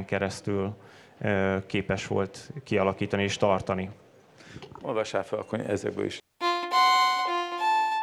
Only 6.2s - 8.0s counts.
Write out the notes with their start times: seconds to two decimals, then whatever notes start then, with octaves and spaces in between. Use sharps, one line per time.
6.41 F4
6.72 F#5 C6
7.28 F4
7.59 A5